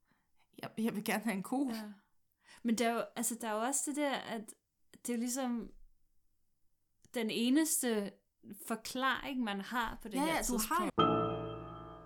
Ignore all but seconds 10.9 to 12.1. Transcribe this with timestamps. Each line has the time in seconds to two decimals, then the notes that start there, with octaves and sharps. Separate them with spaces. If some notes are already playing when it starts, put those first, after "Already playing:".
10.98 A#1 E3 A4 D#6 E6 G7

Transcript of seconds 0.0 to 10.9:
jeg, jeg vil gerne have en ko. Ja. Men der er, jo, altså, der er jo også det der, at det er ligesom den eneste forklaring, man har på det Ja, her ja, du tidspunkt. har